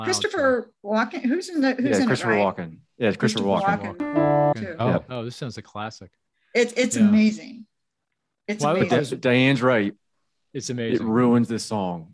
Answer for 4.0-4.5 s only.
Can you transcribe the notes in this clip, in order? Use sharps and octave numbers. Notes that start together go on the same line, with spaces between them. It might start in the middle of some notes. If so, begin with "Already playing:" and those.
Already playing: D4
D3 E4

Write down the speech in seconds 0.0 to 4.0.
Christopher Walken? Who's in the? Who's yeah, in Christopher it? Right? Walken. Yeah, it's Christopher, Christopher Walken.